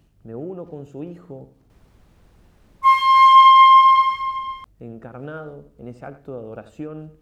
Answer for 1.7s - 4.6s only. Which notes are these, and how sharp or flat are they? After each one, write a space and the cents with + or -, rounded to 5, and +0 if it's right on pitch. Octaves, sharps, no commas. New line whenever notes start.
C6 +25